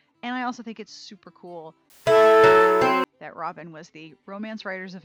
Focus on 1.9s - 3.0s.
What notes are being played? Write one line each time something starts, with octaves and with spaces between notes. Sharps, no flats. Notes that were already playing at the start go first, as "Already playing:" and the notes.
E4 A4
F#3
C4